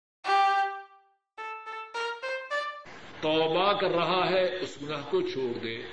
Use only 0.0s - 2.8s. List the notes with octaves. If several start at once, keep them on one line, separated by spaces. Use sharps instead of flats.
G4
A4
A4
A#4
C5
D5